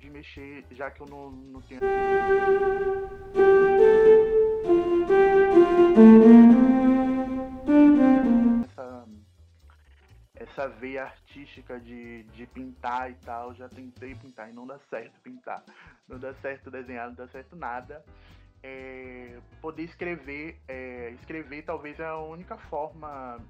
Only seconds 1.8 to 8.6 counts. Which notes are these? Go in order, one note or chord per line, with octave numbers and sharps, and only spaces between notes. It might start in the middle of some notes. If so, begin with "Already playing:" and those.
Already playing: G4
G4
A4
F4
G4
F4
A3
A#3
C4
D4
C4
A#3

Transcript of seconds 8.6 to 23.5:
essa essa veia artística de, de pintar e tal. Já tentei pintar e não dá certo pintar. Não dá certo desenhar, não dá certo nada. É, poder escrever, é, escrever talvez é a única forma